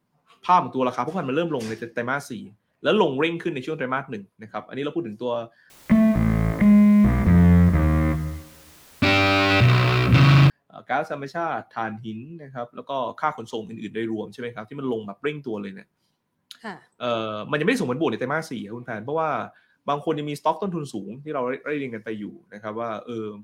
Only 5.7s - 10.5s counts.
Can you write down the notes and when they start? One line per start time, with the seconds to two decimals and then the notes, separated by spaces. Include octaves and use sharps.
5.91 A3
6.16 A1
6.61 G#3
7.04 B1
7.26 F2
7.73 D#2
9.03 D4 G4
9.61 B1
10.13 C#3 E3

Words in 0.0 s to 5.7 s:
ภาพของตัวราคาพวกมันมันเริ่มลงในไตรมาสสี่แล้วลงเร่งขึ้นในช่วงไตรมาสหนึ่งนะครับ อันนี้เราพูดถึงตัว